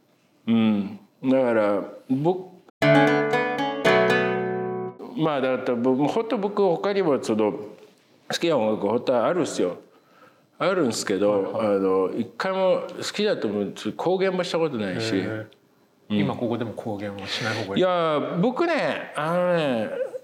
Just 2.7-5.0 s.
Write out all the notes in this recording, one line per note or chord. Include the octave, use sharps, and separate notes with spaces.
D3 A3
C#4
B3
B3
C#4
B2 F#3 A3 B3
B3